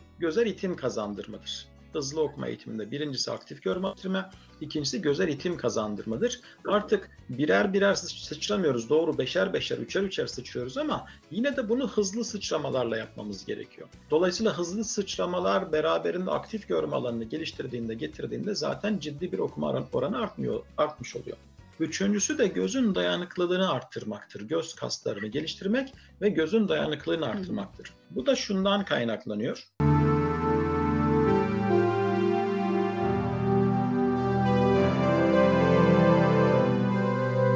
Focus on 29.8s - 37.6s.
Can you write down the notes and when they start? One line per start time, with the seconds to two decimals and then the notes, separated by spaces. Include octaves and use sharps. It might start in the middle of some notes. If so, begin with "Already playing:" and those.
Already playing: E2 D3 A3 A4
31.26 A2 G3 G4
31.69 F4
32.13 G4
32.57 G4
33.00 E2 B2 G3
34.16 G4
34.44 B4
34.73 F2 C3 E3 G3 D5
35.02 C5
35.31 B4
35.60 A4
36.47 B2 G3 B4
36.90 C5